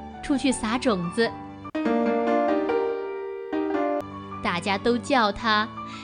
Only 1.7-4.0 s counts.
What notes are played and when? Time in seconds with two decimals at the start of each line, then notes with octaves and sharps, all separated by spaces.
1.75 D#4
1.85 A#3 D4
2.06 A#3 D4
2.27 D4 F4
2.48 D#4 G4
2.69 G4 A#4
3.53 D#4 G4
3.70 G4
3.74 D4 F4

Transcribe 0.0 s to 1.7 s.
出去撒种子。